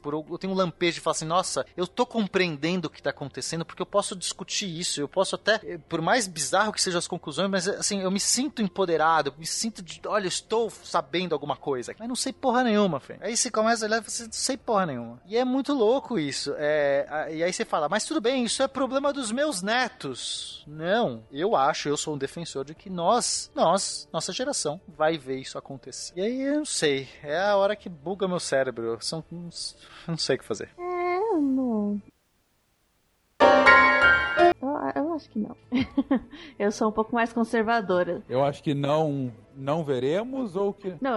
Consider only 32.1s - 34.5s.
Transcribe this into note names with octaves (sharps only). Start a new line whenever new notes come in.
C4 A#4 C#5 D5
C6 F6 G#6 A#6 B6 C#7
F6 G6
F4 D#5